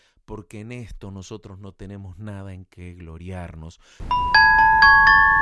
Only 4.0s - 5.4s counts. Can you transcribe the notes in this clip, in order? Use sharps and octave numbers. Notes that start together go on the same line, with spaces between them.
B5
A5 G#6
A5
C#6 G#6
C#6 A6